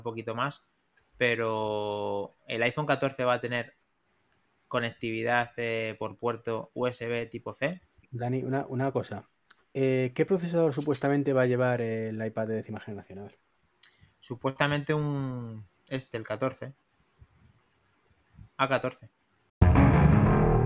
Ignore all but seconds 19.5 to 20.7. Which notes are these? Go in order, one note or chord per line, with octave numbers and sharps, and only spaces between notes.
F2
B1 D3 G3 C#4
D2 D3 E3 F3
G#2 C#3
D#1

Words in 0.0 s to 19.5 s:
poquito más. Pero el iPhone 14 va a tener conectividad eh, por puerto USB tipo C. Dani, una cosa. Eh, ¿Qué procesador supuestamente va a llevar el iPad de décima generación? A ver. Supuestamente un. Este, el 14. A14.